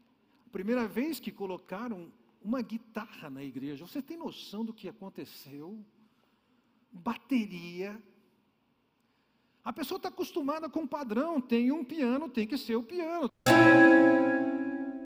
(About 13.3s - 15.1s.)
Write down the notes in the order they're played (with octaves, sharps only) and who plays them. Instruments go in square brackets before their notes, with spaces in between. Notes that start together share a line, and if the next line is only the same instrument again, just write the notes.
[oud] C4 C#4 E4